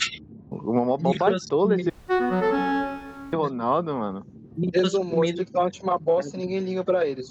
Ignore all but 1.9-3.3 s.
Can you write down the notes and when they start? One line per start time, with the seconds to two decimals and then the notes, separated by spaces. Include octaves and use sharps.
2.10 F#4
2.20 B3
2.31 F#3
2.41 A4
2.52 C#4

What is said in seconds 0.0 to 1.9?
Uma mó Nicolas baitola esse.